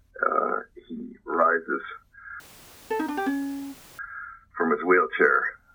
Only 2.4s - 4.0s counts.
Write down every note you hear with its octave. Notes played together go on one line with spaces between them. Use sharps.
A4
D#4
D4
G4
C#4